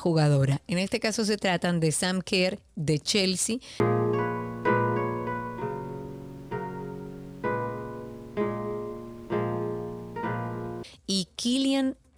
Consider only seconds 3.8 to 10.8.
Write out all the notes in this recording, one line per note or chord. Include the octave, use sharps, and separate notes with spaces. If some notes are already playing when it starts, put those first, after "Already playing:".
Already playing: A#2 F3 G#3 G#4
C#5
B4
A#2 F3 G#3 B4
C#5
B4
C#3 F#3
C#3 F#3 A#4
A#2 G#3 B4
A#2 G#3
A#2 F3 G#3
A#4
A#2 F3 G#3 B4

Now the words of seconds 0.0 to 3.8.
jugadora. En este caso se tratan de Sam Kerr de Chelsea